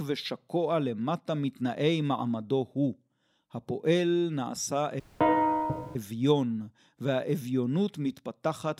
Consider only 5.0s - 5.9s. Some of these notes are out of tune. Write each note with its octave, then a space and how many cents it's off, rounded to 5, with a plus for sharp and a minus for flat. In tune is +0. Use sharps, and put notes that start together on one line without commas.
D#4 +0 B4 +15 F5 -15